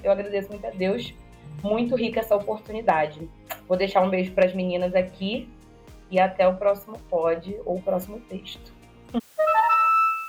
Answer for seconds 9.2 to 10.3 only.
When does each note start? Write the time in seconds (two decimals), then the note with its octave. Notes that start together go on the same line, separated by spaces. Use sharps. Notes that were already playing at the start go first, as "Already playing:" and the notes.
9.39 D#5
9.46 E6
9.54 A5
9.61 A#5
9.69 E6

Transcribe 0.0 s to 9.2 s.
Eu agradeço muito a Deus. Muito rica essa oportunidade. Vou deixar um beijo para as meninas aqui e até o próximo pod ou o próximo texto.